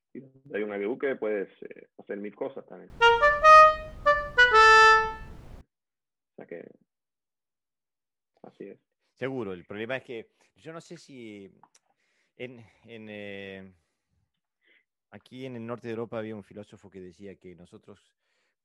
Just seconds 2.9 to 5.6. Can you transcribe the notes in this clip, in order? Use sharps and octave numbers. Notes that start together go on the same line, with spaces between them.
A#4
D5
D#5
D5
B4
A4